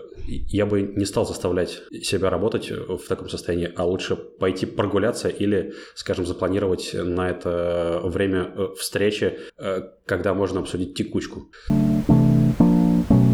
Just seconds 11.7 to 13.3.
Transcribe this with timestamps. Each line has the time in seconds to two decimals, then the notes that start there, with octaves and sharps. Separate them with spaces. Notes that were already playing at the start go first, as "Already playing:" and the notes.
Already playing: C#3 F#3 A3 D4
12.09 C3 E3 A3 D4
12.60 F3 A#3 D4
13.10 B2 F#3 A3 C#4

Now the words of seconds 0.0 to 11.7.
я бы не стал заставлять себя работать в таком состоянии, а лучше пойти прогуляться или, скажем, запланировать на это время встречи, когда можно обсудить текучку.